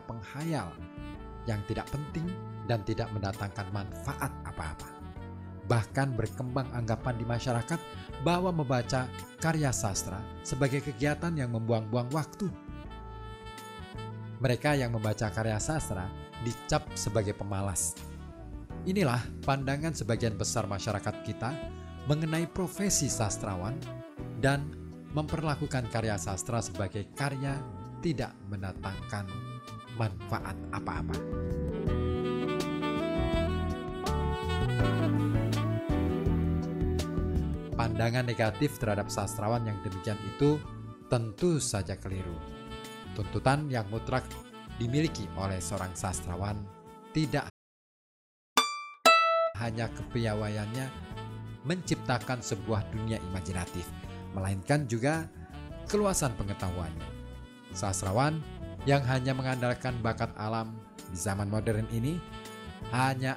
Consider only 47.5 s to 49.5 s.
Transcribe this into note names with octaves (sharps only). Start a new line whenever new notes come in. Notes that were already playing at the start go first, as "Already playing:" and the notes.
D6
E5